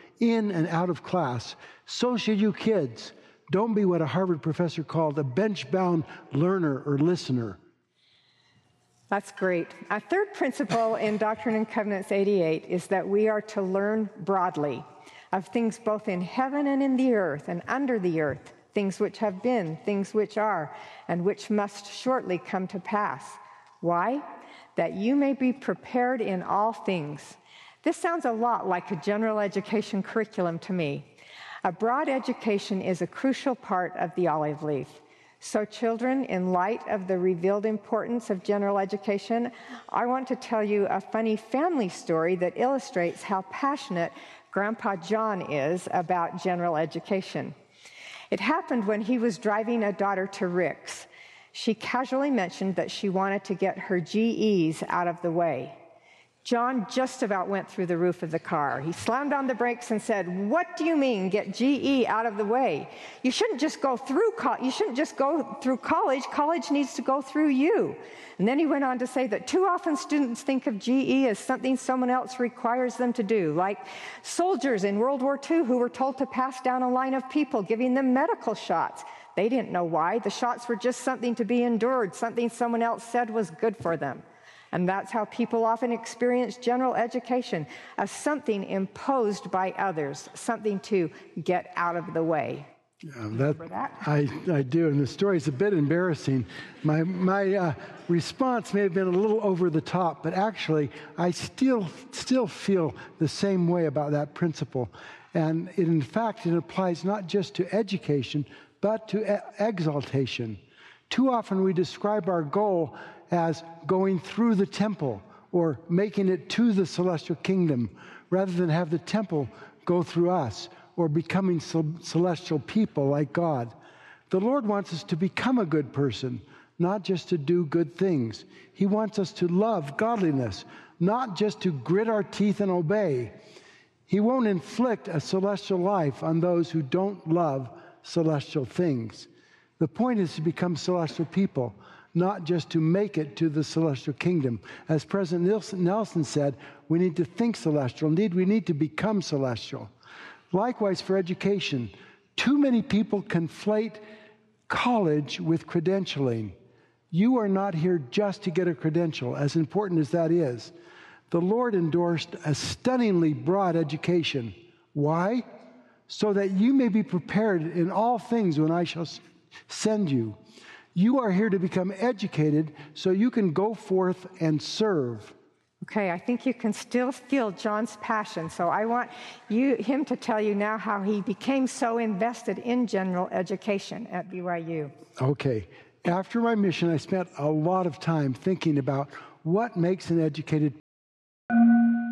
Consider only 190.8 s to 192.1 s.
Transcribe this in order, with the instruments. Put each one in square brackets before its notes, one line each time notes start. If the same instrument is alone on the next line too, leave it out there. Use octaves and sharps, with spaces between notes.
[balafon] A#3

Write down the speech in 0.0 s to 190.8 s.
in and out of class. So should you kids. Don't be what a Harvard professor called a bench bound learner or listener. That's great. A third principle in Doctrine and Covenants 88 is that we are to learn broadly of things both in heaven and in the earth and under the earth, things which have been, things which are, and which must shortly come to pass. Why? That you may be prepared in all things. This sounds a lot like a general education curriculum to me. A broad education is a crucial part of the olive leaf. So, children, in light of the revealed importance of general education, I want to tell you a funny family story that illustrates how passionate Grandpa John is about general education. It happened when he was driving a daughter to Ricks. She casually mentioned that she wanted to get her GEs out of the way. John just about went through the roof of the car. He slammed on the brakes and said, "What do you mean get GE out of the way? You shouldn't just go through co- you shouldn't just go through college. College needs to go through you." And then he went on to say that too often students think of GE as something someone else requires them to do, like soldiers in World War II who were told to pass down a line of people giving them medical shots. They didn't know why. The shots were just something to be endured, something someone else said was good for them. And that's how people often experience general education as something imposed by others, something to get out of the way. Yeah, that, that? I, I do, and the story is a bit embarrassing. My, my uh, response may have been a little over the top, but actually, I still, still feel the same way about that principle. And it, in fact, it applies not just to education, but to e- exaltation. Too often we describe our goal as going through the temple or making it to the celestial kingdom rather than have the temple go through us or becoming celestial people like God. The Lord wants us to become a good person, not just to do good things. He wants us to love godliness, not just to grit our teeth and obey. He won't inflict a celestial life on those who don't love celestial things. The point is to become celestial people, not just to make it to the celestial kingdom. As President Nelson said, we need to think celestial. Indeed, we need to become celestial. Likewise, for education, too many people conflate college with credentialing. You are not here just to get a credential, as important as that is. The Lord endorsed a stunningly broad education. Why? So that you may be prepared in all things when I shall send you. You are here to become educated so you can go forth and serve. Okay, I think you can still feel John's passion. So I want you, him to tell you now how he became so invested in general education at BYU. Okay. After my mission, I spent a lot of time thinking about what makes an educated